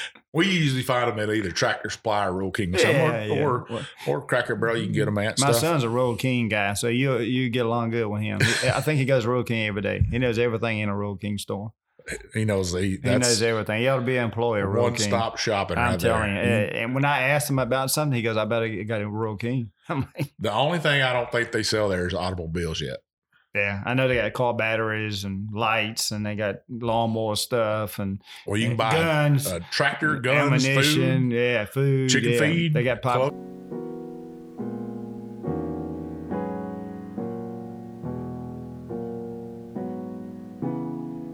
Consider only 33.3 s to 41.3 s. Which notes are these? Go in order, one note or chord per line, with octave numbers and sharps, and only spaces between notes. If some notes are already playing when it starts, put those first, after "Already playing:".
Already playing: C#3 F#3 B3 F#4 A#4
E3 B3 F#4 A#4
A#2 G#3 B3
E2 D#3 A#3 C#4 F#4
G#2 F#3 C#4 G#4 B4
A#2 F#3 A#3
E2 B2 G#3
A#2 F#3 A#3
G#2 F#3 B3 F#4
C#3 E3 B3